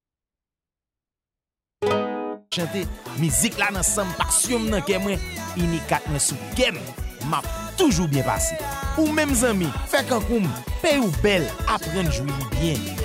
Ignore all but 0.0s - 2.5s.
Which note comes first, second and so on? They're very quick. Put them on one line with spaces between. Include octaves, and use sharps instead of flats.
G#3 B3 D#4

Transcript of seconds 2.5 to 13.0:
chante, mizik la nan sam paksyon nan ke mwen, Ini kat mwen sou kem, map. toujou byen pase. Ou menm zami, fek an koum, pe ou bel, apren jwi li byen.